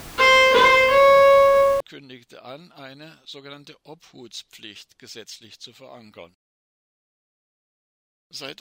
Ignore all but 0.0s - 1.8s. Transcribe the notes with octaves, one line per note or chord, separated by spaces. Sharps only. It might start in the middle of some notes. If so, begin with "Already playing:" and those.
C5
C5
C#5